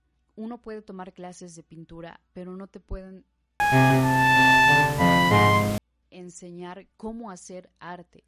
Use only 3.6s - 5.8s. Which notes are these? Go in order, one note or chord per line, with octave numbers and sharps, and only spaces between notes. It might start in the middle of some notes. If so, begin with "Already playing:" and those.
Already playing: G#5
C3
A5
C3
D3
F2 F3 B5
G#2 G#3 C6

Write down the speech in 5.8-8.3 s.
enseñar cómo hacer arte.